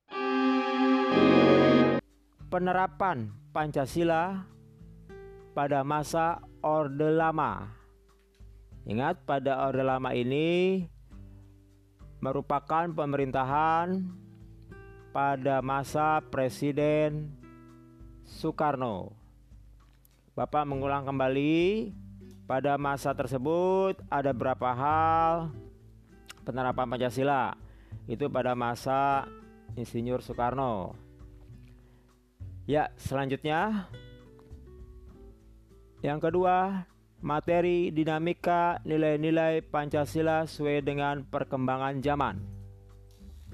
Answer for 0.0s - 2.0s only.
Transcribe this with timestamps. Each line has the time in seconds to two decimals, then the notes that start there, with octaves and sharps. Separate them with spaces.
0.12 C4 G4 G#5
1.11 F#1 B3 C4 D#4 G#4 C#5 D#5